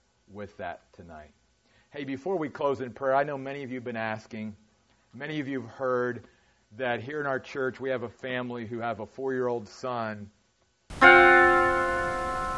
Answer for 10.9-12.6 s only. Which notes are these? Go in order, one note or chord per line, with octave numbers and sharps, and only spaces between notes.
C4 F4 F5 F#5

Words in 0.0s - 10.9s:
with that tonight. Hey, before we close in prayer, I know many of you have been asking, many of you have heard that here in our church we have a family who have a four year old son